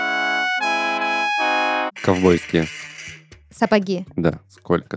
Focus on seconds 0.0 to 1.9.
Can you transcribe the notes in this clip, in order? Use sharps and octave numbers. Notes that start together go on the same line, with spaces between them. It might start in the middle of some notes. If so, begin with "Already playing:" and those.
Already playing: G#3 C#4 E4 F#5
G#3 C4 E4 G#5
G#5
C4 D#4 F#4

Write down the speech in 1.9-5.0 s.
Ковбойские. Сапоги. Да. Сколько?